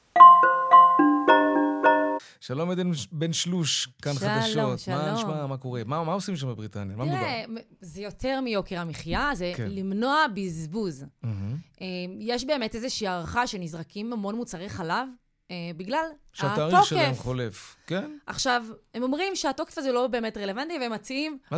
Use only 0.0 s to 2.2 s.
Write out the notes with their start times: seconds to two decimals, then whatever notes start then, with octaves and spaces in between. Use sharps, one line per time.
0.16 F5 C6
0.43 C5
0.71 F5 C6
0.99 D4
1.28 G4 C5 D#5 A#5
1.55 D4
1.83 G4 C5 D#5 A#5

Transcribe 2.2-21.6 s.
שלום עדן בן שלוש, כאן שלום, חדשות. שלום, מה נשמע, מה קורה? מה, מה עושים שם בבריטניה? מה מדובר? זה יותר מיוקר המחיה, זה כן. למנוע בזבוז. Mm-hmm. יש באמת איזושהי הערכה שנזרקים המון מוצרי חלב. אה, בגלל התוקף. שהתאריך שלהם חולף, כן? עכשיו, הם אומרים שהתוקף הזה לא באמת רלוונטי, והם מציעים... מה